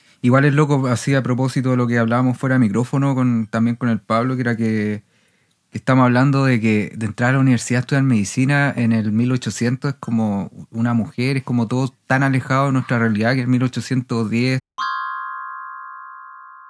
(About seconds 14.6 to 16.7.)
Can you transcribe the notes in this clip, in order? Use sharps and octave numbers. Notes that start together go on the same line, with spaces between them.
C6 C#6 D#6 F6 G6 G#6